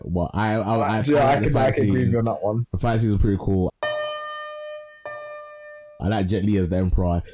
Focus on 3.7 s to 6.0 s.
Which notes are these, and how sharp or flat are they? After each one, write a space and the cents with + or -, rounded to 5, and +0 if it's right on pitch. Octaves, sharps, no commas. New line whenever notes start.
D5 +45
D5 +25